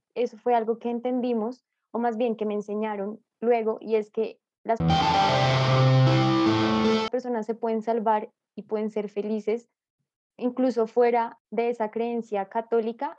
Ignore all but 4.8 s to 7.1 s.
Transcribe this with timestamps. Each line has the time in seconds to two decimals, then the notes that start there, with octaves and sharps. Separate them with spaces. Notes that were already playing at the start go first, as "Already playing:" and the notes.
Already playing: E2
4.90 D3 G5
5.02 A5
5.14 D5 G5
5.29 C3 C5 E5
5.68 C3
6.07 E4
6.46 A3
6.85 A4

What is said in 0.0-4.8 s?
eso fue algo que entendimos, o más bien que me enseñaron luego, y es que las